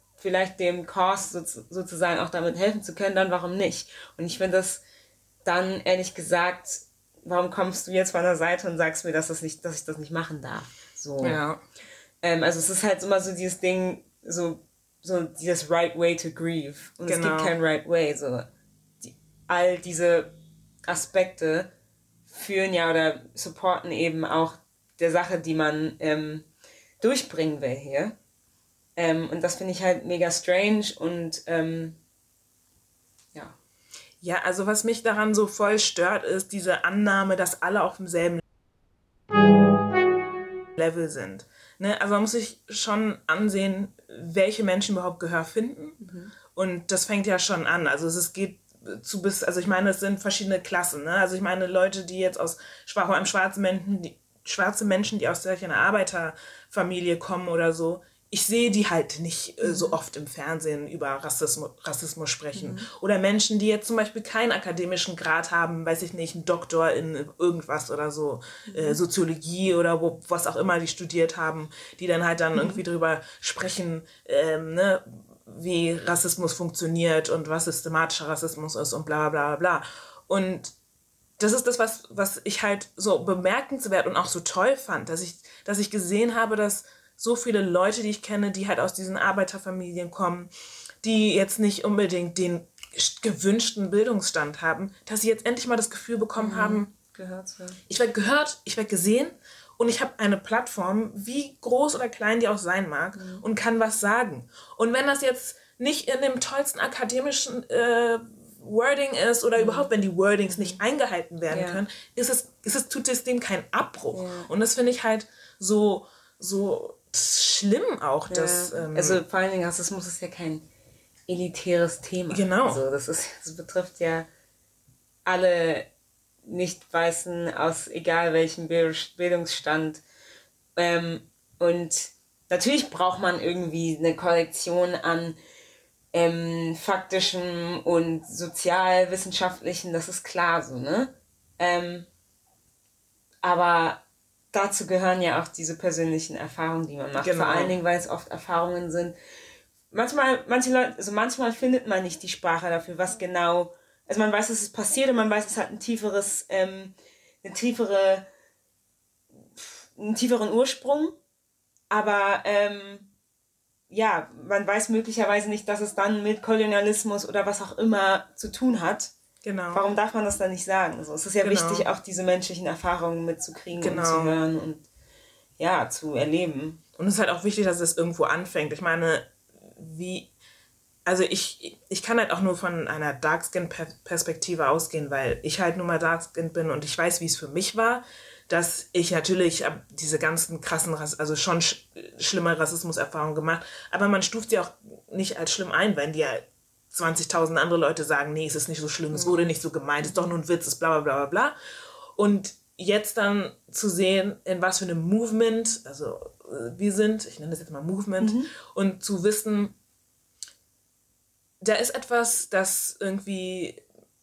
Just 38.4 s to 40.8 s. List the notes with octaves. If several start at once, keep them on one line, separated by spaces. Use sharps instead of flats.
G#2 E3 G3 G#4
F#4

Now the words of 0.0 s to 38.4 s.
vielleicht dem Cause so, sozusagen auch damit helfen zu können, dann warum nicht? Und ich finde das dann ehrlich gesagt, warum kommst du jetzt von der Seite und sagst mir, dass, das nicht, dass ich das nicht machen darf? So. Ja. Ähm, also es ist halt immer so dieses Ding, so, so dieses right way to grieve. Und genau. es gibt genau. kein right way. So. Die, all diese Aspekte führen ja oder supporten eben auch der Sache, die man ähm, durchbringen will hier. Ähm, und das finde ich halt mega strange und ähm, ja. Ja, also was mich daran so voll stört, ist diese Annahme, dass alle auf demselben